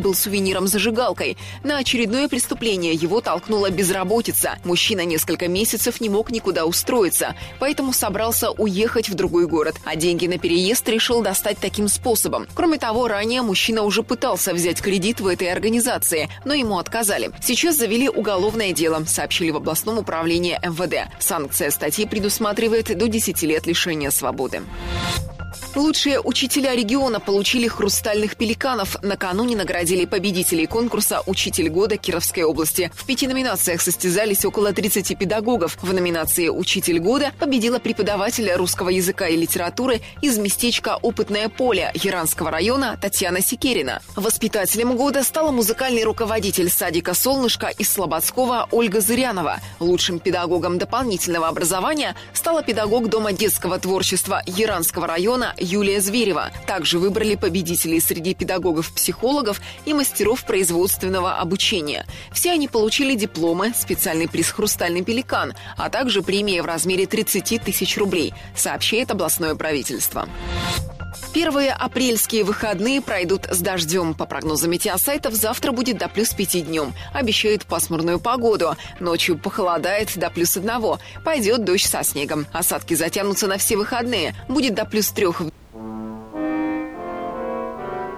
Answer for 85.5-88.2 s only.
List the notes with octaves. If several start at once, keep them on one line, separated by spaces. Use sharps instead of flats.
A2
E2 G#2 C4 D#4
F2 A#2 D#3 F3 A3 F4
A#3 E4 F#4 C5
C#3 G3 A3 B3 F#4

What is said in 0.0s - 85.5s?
был сувениром-зажигалкой. На очередное преступление его толкнула безработица. Мужчина несколько месяцев не мог никуда устроиться, поэтому собрался уехать в другой город, а деньги на переезд решил достать таким способом. Кроме того, ранее мужчина уже пытался взять кредит в этой организации, но ему отказали. Сейчас завели уголовное дело, сообщили в областном управлении МВД. Санкт Санкция статьи предусматривает до 10 лет лишения свободы. Лучшие учителя региона получили хрустальных пеликанов. Накануне наградили победителей конкурса «Учитель года» Кировской области. В пяти номинациях состязались около 30 педагогов. В номинации «Учитель года» победила преподаватель русского языка и литературы из местечка «Опытное поле» Яранского района Татьяна Секерина. Воспитателем года стала музыкальный руководитель садика «Солнышко» из Слободского Ольга Зырянова. Лучшим педагогом дополнительного образования стала педагог Дома детского творчества Яранского района Юлия Зверева. Также выбрали победителей среди педагогов-психологов и мастеров производственного обучения. Все они получили дипломы, специальный приз «Хрустальный пеликан», а также премия в размере 30 тысяч рублей, сообщает областное правительство. Первые апрельские выходные пройдут с дождем. По прогнозам метеосайтов, завтра будет до плюс 5 днем. Обещают пасмурную погоду. Ночью похолодает до плюс 1. Пойдет дождь со снегом. Осадки затянутся на все выходные. Будет до плюс 3 в